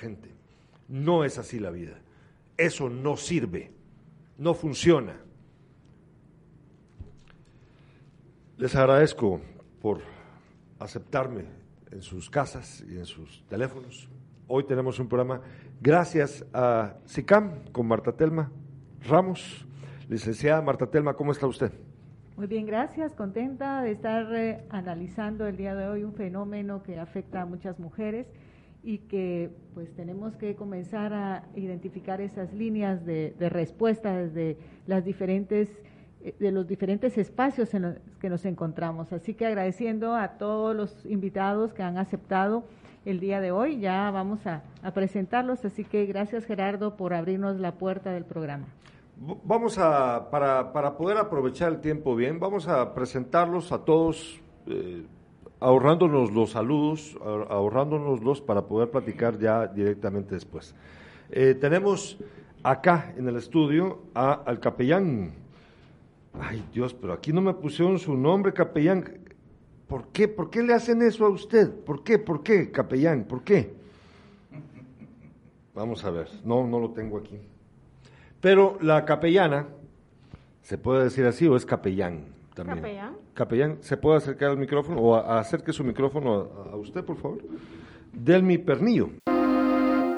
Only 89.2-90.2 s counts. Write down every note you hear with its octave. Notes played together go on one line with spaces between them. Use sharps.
C4 D#4 F4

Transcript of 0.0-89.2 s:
gente. No es así la vida. Eso no sirve, no funciona. Les agradezco por aceptarme en sus casas y en sus teléfonos. Hoy tenemos un programa gracias a SICAM con Marta Telma Ramos. Licenciada Marta Telma, ¿cómo está usted? Muy bien, gracias. Contenta de estar eh, analizando el día de hoy un fenómeno que afecta a muchas mujeres y que pues tenemos que comenzar a identificar esas líneas de, respuesta desde las diferentes eh, de los diferentes espacios en los que nos encontramos. Así que agradeciendo a todos los invitados que han aceptado el día de hoy, ya vamos a presentarlos. Así que gracias Gerardo por abrirnos la puerta del programa. Vamos a, para, para, poder aprovechar el tiempo bien, vamos a presentarlos a todos, eh, ahorrándonos los saludos, ahorrándonos para poder platicar ya directamente después. Eh, tenemos acá en el estudio a, al capellán. Ay Dios, pero aquí no me pusieron su nombre, capellán. ¿Por qué? ¿Por qué le hacen eso a usted? ¿Por qué? ¿Por qué, capellán? ¿Por qué? Vamos a ver. No, no lo tengo aquí. Pero la capellana, se puede decir así, o es capellán también. Capellán. Capellán, ¿se puede acercar al micrófono o acerque su micrófono a, usted, por favor? Delmi Pernillo,